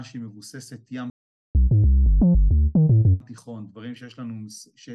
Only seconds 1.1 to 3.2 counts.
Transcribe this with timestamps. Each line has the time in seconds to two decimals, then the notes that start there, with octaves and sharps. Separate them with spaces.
1.55 B1
1.71 G#2
1.84 C2
2.06 G1
2.21 F3
2.35 G1
2.51 D2
2.75 D#3
2.89 A2
3.05 F#2